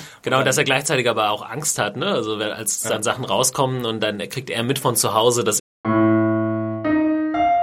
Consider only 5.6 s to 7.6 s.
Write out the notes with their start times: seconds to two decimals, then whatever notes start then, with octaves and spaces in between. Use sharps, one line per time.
5.85 A2
6.84 D#4
7.34 F5